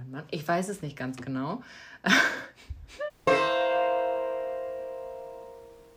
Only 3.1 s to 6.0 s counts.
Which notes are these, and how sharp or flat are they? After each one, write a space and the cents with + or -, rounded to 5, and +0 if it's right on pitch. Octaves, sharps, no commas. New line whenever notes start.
A#3 +0 E4 +0 C5 +0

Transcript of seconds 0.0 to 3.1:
ein Mann, ich weiß es nicht ganz genau.